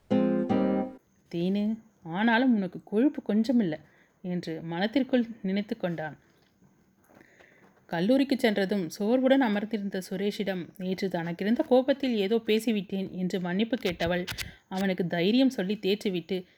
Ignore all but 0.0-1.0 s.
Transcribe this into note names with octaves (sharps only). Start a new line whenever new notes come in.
F3 G#3 C4
D#2 D#3 G3 C4 D#4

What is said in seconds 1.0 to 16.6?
தேனு ஆனாலும் உனக்கு கொழுப்பு கொஞ்சம் இல்லை என்று மனத்திற்குள் நினைத்து கொண்டான். கல்லூரிக்கு சென்றதும் சோர்வுடன் அமர்ந்திருந்த சுரேஷிடம் நேற்று தனக்கிருந்த கோபத்தில் ஏதோ பேசிவிட்டேன் என்று மன்னிப்பு கேட்டவள் அவனுக்கு தைரியம் சொல்லி தேற்றிவிட்டு